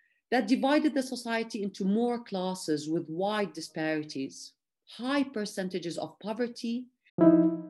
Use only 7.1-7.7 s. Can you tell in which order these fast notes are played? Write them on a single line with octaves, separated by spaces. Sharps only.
F3 E4 D#4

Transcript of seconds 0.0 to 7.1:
that divided the society into more classes with wide disparities high percentages of poverty